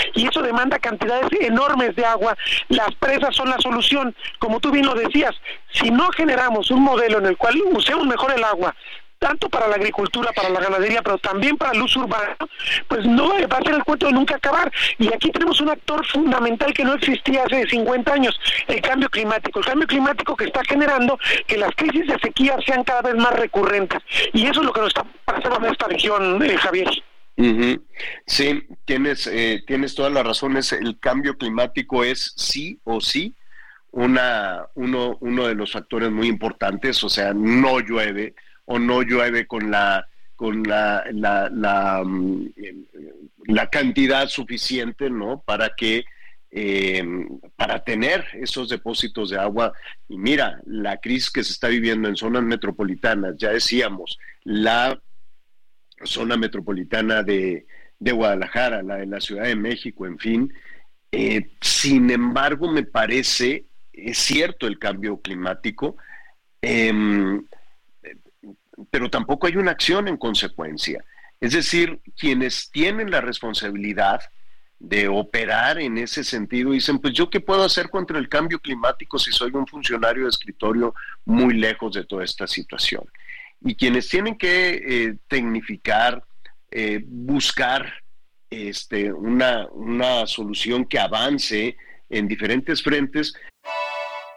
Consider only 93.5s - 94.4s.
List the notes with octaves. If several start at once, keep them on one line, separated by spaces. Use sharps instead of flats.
D5 E5 F#5 A5 B5 C#6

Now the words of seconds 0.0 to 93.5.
y eso demanda cantidades enormes de agua. Las presas son la solución, como tú bien lo decías, si no generamos un modelo en el cual usemos mejor el agua, tanto para la agricultura, para la ganadería, pero también para el uso urbano, pues no va a ser el cuento de nunca acabar. Y aquí tenemos un actor fundamental que no existía hace 50 años, el cambio climático. El cambio climático que está generando que las crisis de sequía sean cada vez más recurrentes. Y eso es lo que nos está pasando en esta región, eh, Javier. Sí, tienes, eh, tienes todas las razones. El cambio climático es sí o sí una, uno, uno de los factores muy importantes. O sea, no llueve, o no llueve con la con la, la, la, mm, la cantidad suficiente no para que eh, para tener esos depósitos de agua. Y mira la crisis que se está viviendo en zonas metropolitanas ya decíamos la zona metropolitana de, de Guadalajara la de la Ciudad de México en fin eh, sin embargo me parece es cierto el cambio climático eh, pero tampoco hay una acción en consecuencia. Es decir, quienes tienen la responsabilidad de operar en ese sentido dicen, pues yo qué puedo hacer contra el cambio climático si soy un funcionario de escritorio muy lejos de toda esta situación. Y quienes tienen que eh, tecnificar, eh, buscar este, una, una solución que avance en diferentes frentes,